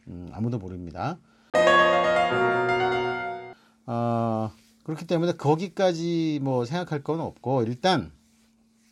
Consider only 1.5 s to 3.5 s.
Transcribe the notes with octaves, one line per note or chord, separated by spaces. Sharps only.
F3 B3 D#5
C#5
D#5
F5
D#5
F5
B2 F#3 A#3
F5
F#5
F5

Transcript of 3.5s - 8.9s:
어, 그렇기 때문에 거기까지 뭐 생각할 건 없고, 일단,